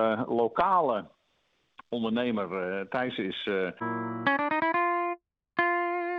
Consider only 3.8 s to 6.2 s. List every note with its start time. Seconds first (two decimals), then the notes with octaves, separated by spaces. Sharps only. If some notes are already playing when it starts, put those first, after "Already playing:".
Already playing: A#2 F#3 A#3 E4
4.27 C#4
4.39 D4
4.51 D#4
4.62 E4
4.74 F4
5.59 F4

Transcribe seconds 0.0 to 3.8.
lokale ondernemer, Thijs, is